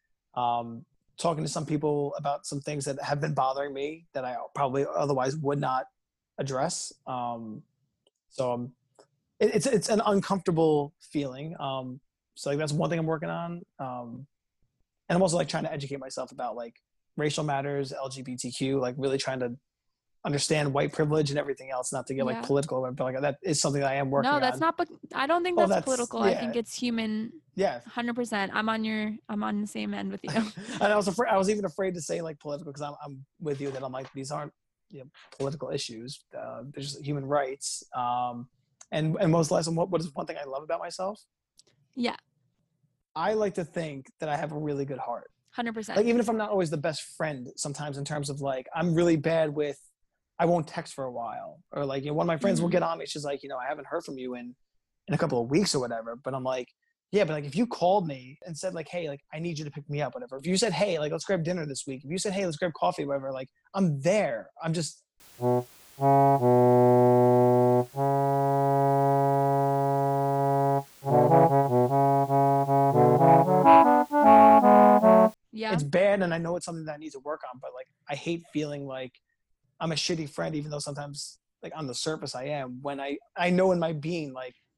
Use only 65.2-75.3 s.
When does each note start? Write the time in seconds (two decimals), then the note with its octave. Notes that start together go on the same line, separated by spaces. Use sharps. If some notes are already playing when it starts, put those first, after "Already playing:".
65.41 B2
66.00 C#3
66.39 B2
67.96 C#3
71.05 C#3
71.09 B2 D3
71.29 C#3 E3
71.48 C#3
71.68 B2
71.88 C#3
72.27 C#3
72.67 C#3
72.92 B2 D3
73.18 C#3 E3
73.44 D3 F#3
73.64 C#4 E4
73.84 B3 D4
74.12 D4
74.23 A3 C#4
74.62 G#3 B3
75.02 F#3 A3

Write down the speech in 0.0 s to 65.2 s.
um, talking to some people about some things that have been bothering me that I probably otherwise would not address. Um, so um, it, it's it's an uncomfortable feeling. Um, so like that's one thing I'm working on. Um, and I'm also like trying to educate myself about like racial matters, LGBTQ, like really trying to understand white privilege and everything else, not to get Yeah. like political, but like that is something that I am working No, that's on. not, but I don't think that's, that's- political. I think it's human yeah. 100%. I'm on your, I'm on the same end with you. and I was afraid, I was even afraid to say like political because I'm, I'm with you that I'm like, these aren't you know, political issues. Uh, they're just human rights. Um, and, and most less, and what, what is one thing I love about myself? yeah, I like to think that I have a really good heart. 100%. like even if I'm not always the best friend, sometimes in terms of like I'm really bad with I won't text for a while, or like you know one of my friends will Mhm. get on me. She's like, you know, I haven't heard from you in in a couple of weeks or whatever. But I'm like, yeah, but like if you called me and said like, hey, like I need you to pick me up, whatever. If you said, hey, like let's grab dinner this week. If you said, hey, let's grab coffee, whatever. Like I'm there. I'm just